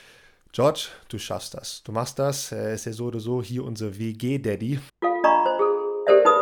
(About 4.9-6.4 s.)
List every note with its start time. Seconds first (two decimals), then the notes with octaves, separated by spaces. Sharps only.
5.02 F4 A4 F5
5.24 D4 D#5 A#5 B5 C#6
5.46 C5
5.59 G#4 A4
6.07 G4 A4 A#4 C5 D5 E5
6.25 D#4 B4 B5 D#6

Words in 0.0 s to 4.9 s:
George, du schaffst das. Du machst das. Er ist ja so oder so hier unser WG-Daddy.